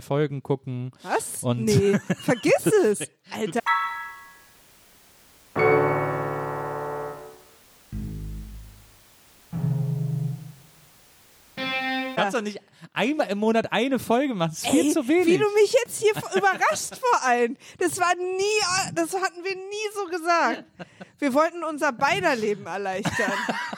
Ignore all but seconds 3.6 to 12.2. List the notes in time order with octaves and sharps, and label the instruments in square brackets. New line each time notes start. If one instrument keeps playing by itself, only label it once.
[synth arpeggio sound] A#5 C#6 E6 G#6 B6
[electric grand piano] A1 D3 F#4 A4 C#7
[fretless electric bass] G#1
[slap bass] C3 D#3 E3
[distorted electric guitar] C4